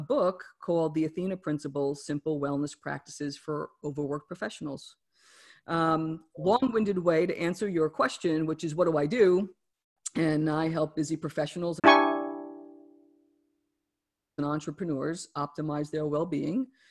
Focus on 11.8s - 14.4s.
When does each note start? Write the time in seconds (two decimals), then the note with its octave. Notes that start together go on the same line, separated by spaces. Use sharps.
11.84 D4 E4 G4 G#5 C#6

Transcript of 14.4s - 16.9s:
and entrepreneurs optimize their well-being